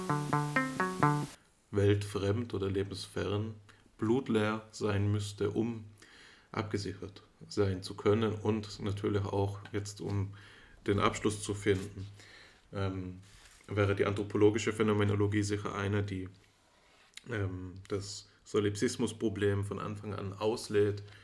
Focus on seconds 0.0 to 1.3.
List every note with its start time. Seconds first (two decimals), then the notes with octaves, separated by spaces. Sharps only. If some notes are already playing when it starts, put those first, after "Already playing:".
Already playing: F#3
0.10 D3
0.33 D3
0.56 C4
0.80 F#3
1.03 D3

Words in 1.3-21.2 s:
weltfremd oder lebensfern, blutleer sein müsste, um abgesichert sein zu können und natürlich auch jetzt, um den Abschluss zu finden, ähm, wäre die anthropologische Phänomenologie sicher eine, die ähm, das Solipsismusproblem von Anfang an auslädt,